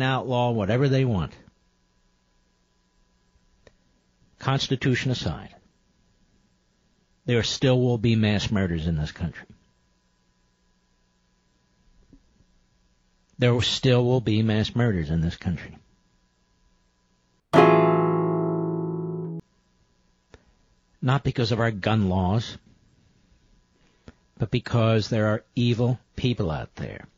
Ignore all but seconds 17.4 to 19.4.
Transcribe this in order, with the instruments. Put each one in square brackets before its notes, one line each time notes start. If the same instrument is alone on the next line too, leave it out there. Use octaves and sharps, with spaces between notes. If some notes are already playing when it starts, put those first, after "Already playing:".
[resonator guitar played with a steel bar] A2 F#3 F4 [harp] E3 C#4 G#4